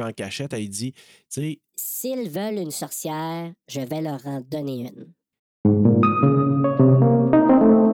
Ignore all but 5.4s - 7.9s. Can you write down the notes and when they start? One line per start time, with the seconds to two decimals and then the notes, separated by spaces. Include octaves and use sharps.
5.65 G#2
5.85 A#2
6.03 D#6
6.23 C#3
6.64 C#5
6.79 C3
7.02 A#3
7.33 D#4
7.49 C4
7.61 A3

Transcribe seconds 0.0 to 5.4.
en cachette, elle a dit, tu sais, S'ils veulent une sorcière, je vais leur en donner une.